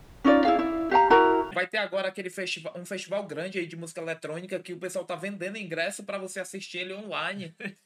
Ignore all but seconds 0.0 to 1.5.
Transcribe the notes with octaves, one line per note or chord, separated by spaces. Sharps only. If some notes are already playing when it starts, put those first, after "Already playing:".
C#4 D#4 F4 D5
E4 G#4 F5
E4
G4 F5 G5 A#5
E4 F#4 A#4 A#5